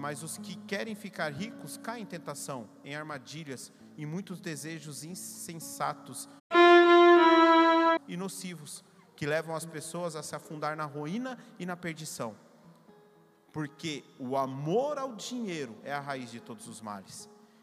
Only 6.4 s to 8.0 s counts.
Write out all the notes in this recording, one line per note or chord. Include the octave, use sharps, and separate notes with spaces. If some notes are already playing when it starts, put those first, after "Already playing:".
F4
F4
E4